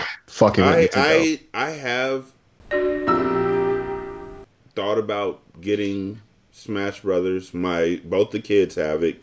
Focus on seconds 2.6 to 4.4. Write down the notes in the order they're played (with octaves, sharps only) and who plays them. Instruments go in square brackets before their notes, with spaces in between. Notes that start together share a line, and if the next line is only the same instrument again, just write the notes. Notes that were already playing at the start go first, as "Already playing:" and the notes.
[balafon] D4 F#4 D5
[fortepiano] A#1 E6 [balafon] C4 [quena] G4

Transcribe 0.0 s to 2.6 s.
fucking with I, I I have